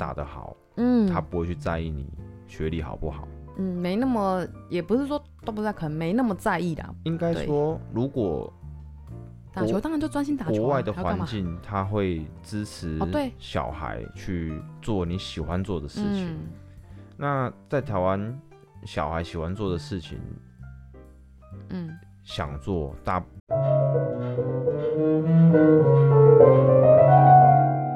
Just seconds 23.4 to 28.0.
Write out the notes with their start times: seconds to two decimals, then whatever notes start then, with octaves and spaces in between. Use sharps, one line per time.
23.51 C#3 E5
23.65 D#5
23.80 C#5
23.94 B4
24.09 B2
24.38 C3 B4
24.48 B4
24.66 D3 B4
24.81 A#4
24.96 D#3
25.24 E3
25.53 D#3 B4
25.68 A#4
25.82 C#3 A#4
26.11 A4
26.26 A#4
26.40 C3 C5
26.55 C#5
26.68 D5
26.83 D#5
26.98 C#3 E5
27.08 F#5
27.17 G5
27.27 F#5
27.42 F5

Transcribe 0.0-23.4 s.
打得好，嗯。他不会去在意你学历好不好。嗯没那么，也不是说都不在，可能没那么在意的。应该说，如果打球当然就专心打球、啊，国外的环境，他会支持小孩去做你喜欢做的事情。嗯那在台湾，小孩喜欢做的事情，嗯想做大